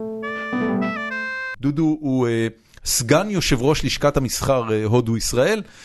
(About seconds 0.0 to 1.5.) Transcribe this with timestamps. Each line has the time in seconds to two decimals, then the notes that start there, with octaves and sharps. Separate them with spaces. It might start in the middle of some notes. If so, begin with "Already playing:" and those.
Already playing: A3
0.23 D5
0.53 B3
0.61 A3
0.68 G3
0.76 A3
0.81 E5
0.96 D5
1.11 C5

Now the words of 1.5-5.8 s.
דודו הוא... אה, סגן יושב ראש לשכת המסחר אה, הודו ישראל,